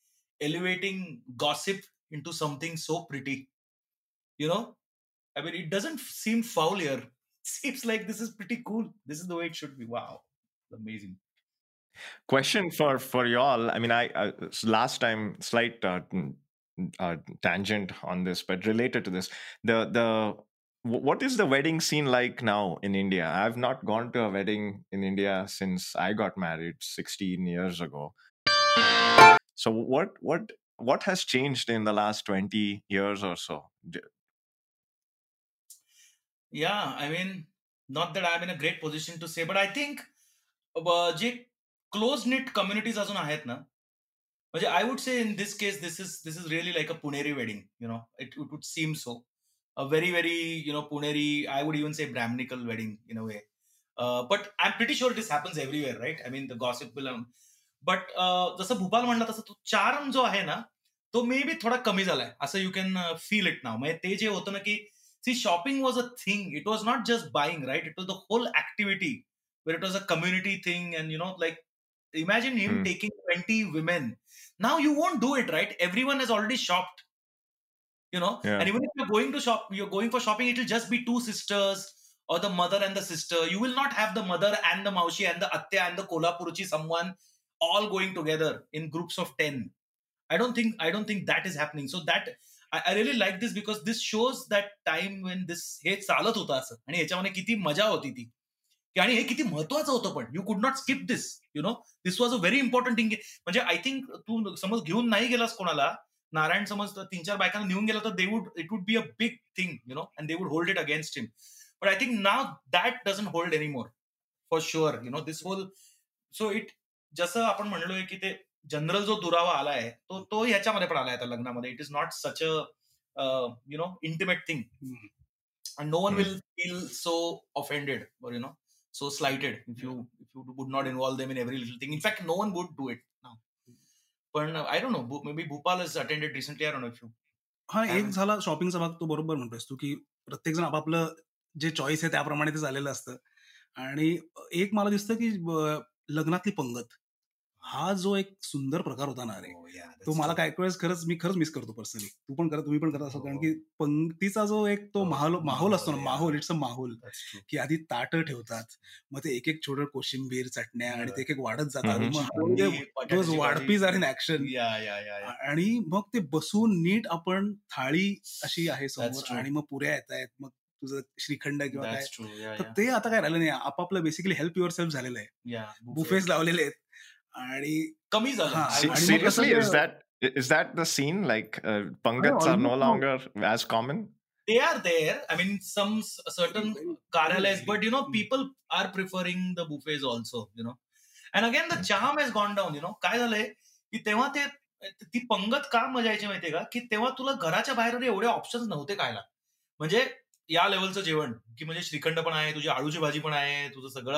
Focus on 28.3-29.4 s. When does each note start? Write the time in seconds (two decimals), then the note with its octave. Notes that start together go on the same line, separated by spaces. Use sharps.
28.47 D5 G6
28.77 A#3 C5
29.18 F4 A4 G5 A5